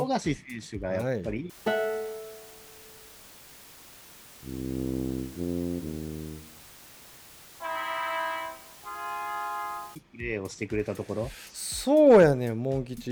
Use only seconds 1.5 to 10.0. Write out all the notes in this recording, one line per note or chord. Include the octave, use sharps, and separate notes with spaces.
A4 E5 F#5
C2
F2
D#2
C4 D#4 E4
F4 G#4